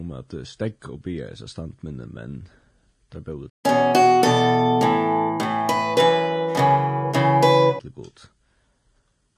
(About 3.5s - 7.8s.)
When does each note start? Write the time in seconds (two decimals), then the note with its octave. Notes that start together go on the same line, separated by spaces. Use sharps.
3.65 E2 B2 C#4
3.95 F#4
4.23 E2 B2 A4
4.81 A2 E3
5.40 A2 E3
5.69 B4
5.97 F#2 C#3 E3 B4
6.55 F#2 C#3 E3
7.13 F#2 C#3 E3
7.42 B4